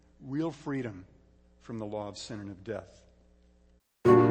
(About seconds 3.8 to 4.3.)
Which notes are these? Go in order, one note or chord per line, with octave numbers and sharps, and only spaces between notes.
A#2 G3 D4 F#4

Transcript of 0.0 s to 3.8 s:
real freedom from the law of sin and of death.